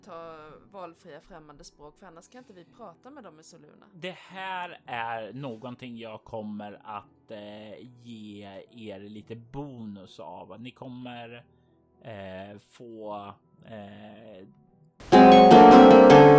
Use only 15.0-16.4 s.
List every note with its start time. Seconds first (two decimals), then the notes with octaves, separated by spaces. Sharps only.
15.12 F#3 G#3 C4
15.32 C#6
15.51 A3 A#3 D4 F#4
15.71 G3 C4 G4 E5
15.90 A#3
16.10 D3 C#4 D4 A4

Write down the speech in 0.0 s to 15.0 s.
ta valfria främmande språk för annars kan inte vi prata med dem i Soluna. Det här är någonting jag kommer att eh, ge er lite bonus av. Ni kommer eh, få eh,